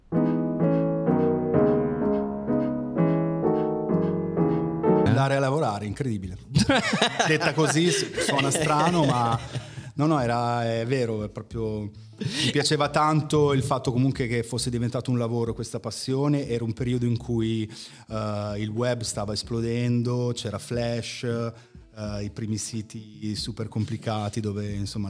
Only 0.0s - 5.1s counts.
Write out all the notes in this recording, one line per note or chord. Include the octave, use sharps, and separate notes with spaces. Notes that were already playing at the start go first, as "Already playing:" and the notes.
E3 G#3 B3 D#4
E3 A3 C#4
F#2 D#3 F#3 B3
D#2 C#3 G#3 B3
C#2 C#3 G#3
C#3 G#3 B3 D#4
E3 G#3 C#4 E4
D#3 A3 D#4 F#4 A4
F#2 E3 G#3
D#2 C#3 E3
D#3 F#3 A3 D#4 A4